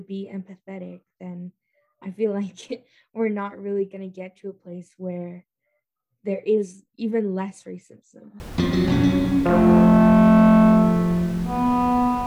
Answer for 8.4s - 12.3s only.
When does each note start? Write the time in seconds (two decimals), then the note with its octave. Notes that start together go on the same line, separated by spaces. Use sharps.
8.58 F2 F3
8.73 F#3
8.87 B1 F#2 C#4
9.03 C#4
9.46 F1 F3 A3
11.46 B3